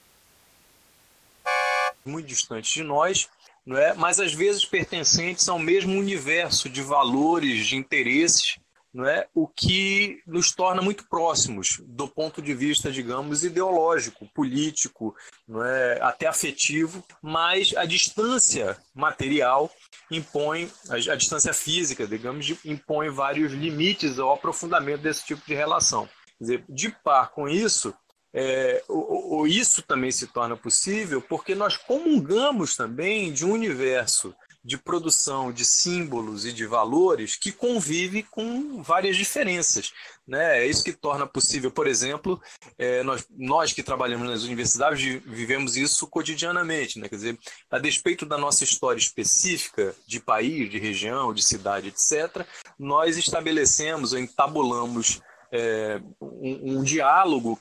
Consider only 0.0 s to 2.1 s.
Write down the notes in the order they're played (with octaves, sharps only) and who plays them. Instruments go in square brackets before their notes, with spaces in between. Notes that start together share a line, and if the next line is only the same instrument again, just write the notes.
[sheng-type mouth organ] C5 D5 F#5 G#5 C#6 D6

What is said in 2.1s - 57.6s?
muito distantes de nós, não é? mas às vezes pertencentes ao mesmo universo de valores, de interesses não é? o que nos torna muito próximos do ponto de vista, digamos, ideológico, político, não é? até afetivo, mas a distância material impõe, a, a distância física, digamos, impõe vários limites ao aprofundamento desse tipo de relação. Quer dizer, de par com isso, é, o, o, isso também se torna possível porque nós comungamos também de um universo de produção de símbolos e de valores que convive com várias diferenças. Né? É isso que torna possível, por exemplo, é, nós, nós que trabalhamos nas universidades vivemos isso cotidianamente. Né? Quer dizer, a despeito da nossa história específica de país, de região, de cidade, etc., nós estabelecemos ou entabulamos é, um, um diálogo